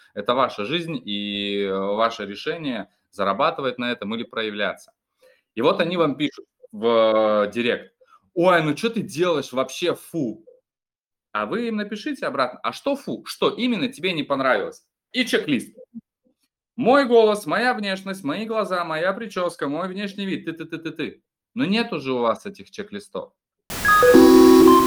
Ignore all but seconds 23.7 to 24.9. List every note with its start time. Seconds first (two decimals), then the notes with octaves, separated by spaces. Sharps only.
23.85 D#6 G#6
24.03 B4
24.14 C4 E4 F#4
24.68 C6